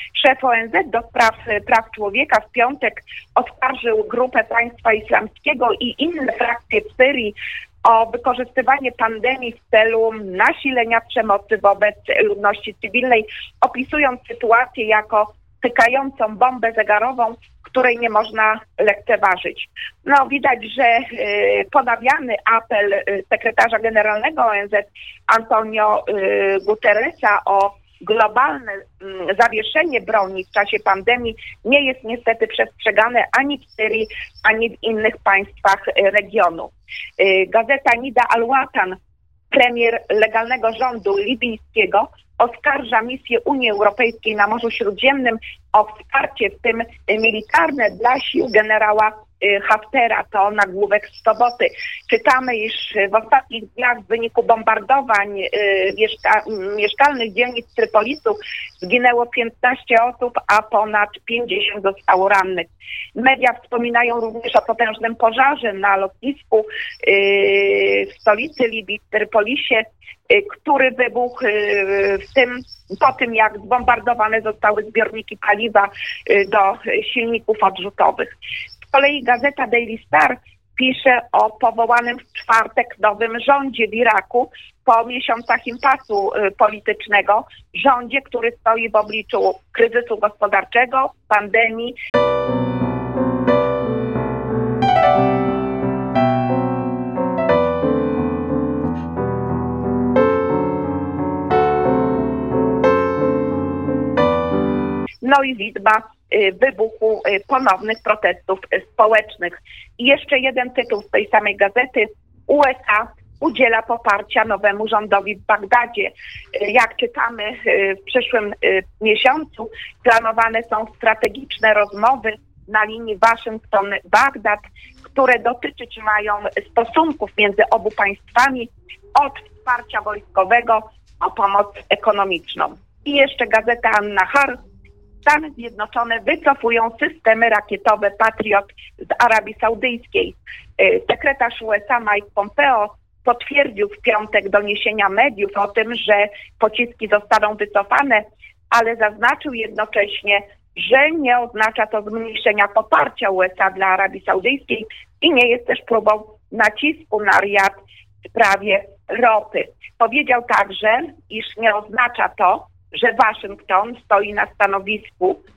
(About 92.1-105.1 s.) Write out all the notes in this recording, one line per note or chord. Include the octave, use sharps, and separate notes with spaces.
C2 B4 D5
B2 F#3 C4
C2
B2 F#3 C4
C2 B4 D5
B2 A3
C2
B2 A3
C2 G5
F#5
E5
D5 F#5
C3 G3
C2
C3 G3
B2 E5 G5
F#3 C4
B2
F#3 C4
E5
E2 B4 D5
D3 A3 C4
E2
D3 A3 C4
E2
B2 G3 B3
E2
B2 G3 B3
F#2 A4 C5
D3 F#3
F#2
D3 F#3
D2 F#4 A4
C3 F#3 A3 C4
D2
C3 F#3 A3 C4
F#2 A4 C5
D3 A3 C4
F#2
D3 A3 C4
E2 B4 D5
D3 G3 B3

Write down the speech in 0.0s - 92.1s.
Szef ONZ do spraw y, praw człowieka w piątek oskarżył grupę państwa islamskiego i inne frakcje w Syrii o wykorzystywanie pandemii w celu nasilenia przemocy wobec ludności cywilnej, opisując sytuację jako tykającą bombę zegarową, której nie można lekceważyć. No widać, że y, ponawiany apel y, sekretarza generalnego ONZ Antonio y, Guterresa o globalne mm, zawieszenie broni w czasie pandemii nie jest niestety przestrzegane ani w Syrii, ani w innych państwach y, regionu. Y, gazeta Nida Al-Watan, premier legalnego rządu libijskiego, oskarża misję Unii Europejskiej na Morzu Śródziemnym o wsparcie, w tym militarne, dla sił generała Haftera, to nagłówek z soboty. Czytamy, iż w ostatnich dniach w wyniku bombardowań y, mieszka mieszkalnych dzielnic Trypolisu zginęło 15 osób, a ponad 50 zostało rannych. Media wspominają również o potężnym pożarze na lotnisku y, w stolicy Libii, w Trypolisie, który wybuchł w tym, po tym, jak zbombardowane zostały zbiorniki paliwa do silników odrzutowych kolei gazeta Daily Star pisze o powołanym w czwartek nowym rządzie w Iraku po miesiącach impasu y, politycznego, rządzie, który stoi w obliczu kryzysu gospodarczego, pandemii,